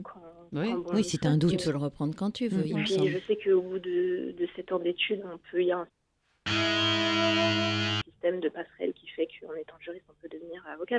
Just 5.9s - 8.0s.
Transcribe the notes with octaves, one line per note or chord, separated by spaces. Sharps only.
G#2 G#3 E4